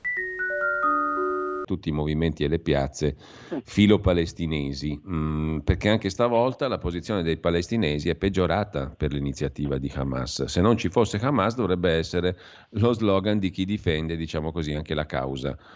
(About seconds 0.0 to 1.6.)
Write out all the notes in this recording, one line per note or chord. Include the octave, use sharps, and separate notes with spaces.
B6
F#4 A#6
F#6
D5
F6
D4 D#6
F#4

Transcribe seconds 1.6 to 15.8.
tutti i movimenti e le piazze filo-palestinesi, mm, perché anche stavolta la posizione dei palestinesi è peggiorata per l'iniziativa di Hamas. Se non ci fosse Hamas dovrebbe essere lo slogan di chi difende, diciamo così, anche la causa